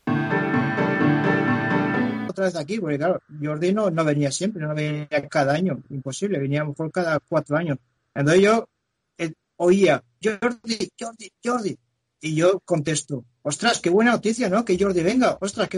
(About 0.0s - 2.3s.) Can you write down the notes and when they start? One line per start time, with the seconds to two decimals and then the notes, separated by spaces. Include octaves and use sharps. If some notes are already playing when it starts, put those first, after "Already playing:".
0.07 A2 D3
0.30 G3 D4 A4
0.54 A2 C#3
0.77 G3 D4 A4
1.00 A2 D3
1.24 G3 D4 A4
1.48 A2
1.70 G3 D4 A4
1.94 A3 B3 C#4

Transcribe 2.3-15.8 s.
otra vez aquí, porque claro, Jordi no, no venía siempre, no venía cada año, imposible, venía a mejor cada cuatro años. Entonces yo eh, oía, Jordi, Jordi, Jordi, y yo contesto, ostras, qué buena noticia, ¿no? Que Jordi venga, ostras, qué